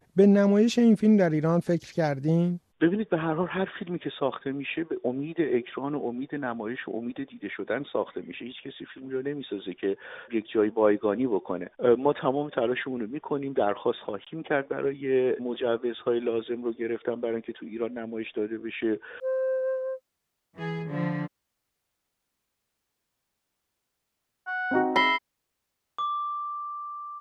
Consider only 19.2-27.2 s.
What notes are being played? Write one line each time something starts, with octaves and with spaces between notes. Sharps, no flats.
C5
E3 G#4
D3 F3
F#5
C4 D#4 F#4
E5 B5 A#6 C7 G7
D6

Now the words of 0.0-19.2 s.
به نمایش این فیلم در ایران فکر کردین؟ ببینید به هر حال هر فیلمی که ساخته میشه به امید اکران و امید نمایش و امید دیده شدن ساخته میشه. هیچ کسی فیلم رو نمی‌سازه که یک جای بایگانی بکنه. ما تمام تلاشمون رو می‌کنیم. درخواست خواهیم کرد برای مجوزهای لازم رو گرفتم برای اینکه تو ایران نمایش داده بشه.